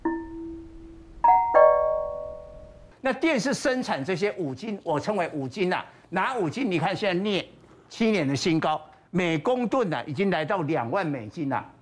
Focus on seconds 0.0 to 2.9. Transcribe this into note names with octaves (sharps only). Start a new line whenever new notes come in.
E4
F#5 A#5
B4 D5 D#5 G5 C#6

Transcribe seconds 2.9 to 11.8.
那电是生产这些五金，我称为五金呐。哪五金？你看现在镍七年的新高，每公吨呢已经来到两万美金了